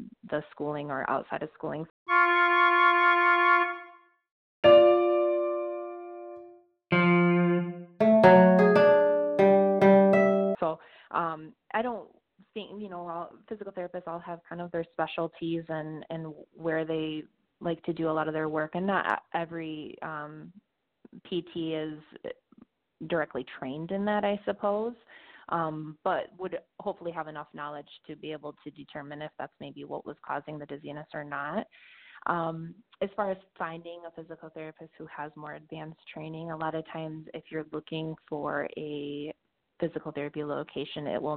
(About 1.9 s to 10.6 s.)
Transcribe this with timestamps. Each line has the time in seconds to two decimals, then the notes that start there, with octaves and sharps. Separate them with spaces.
2.08 F4 C#6
4.64 F4 D5 F7
6.92 F3
8.00 A3
8.23 F#3
8.59 G#4
8.76 D4
9.39 G3
9.81 G3
10.13 E5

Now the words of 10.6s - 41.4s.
So um, I don't think you know all physical therapists all have kind of their specialties and and where they like to do a lot of their work. And not every um pt is directly trained in that i suppose um but would hopefully have enough knowledge to be able to determine if that's maybe what was causing the dizziness or not. Um, as far as finding a physical therapist who has more advanced training, a lot of times if you're looking for a physical therapy location, it will